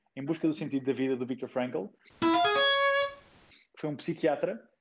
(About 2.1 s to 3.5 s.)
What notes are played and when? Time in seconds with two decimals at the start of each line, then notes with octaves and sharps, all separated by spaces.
2.23 E4
2.34 F5
2.45 G#4
2.55 C#5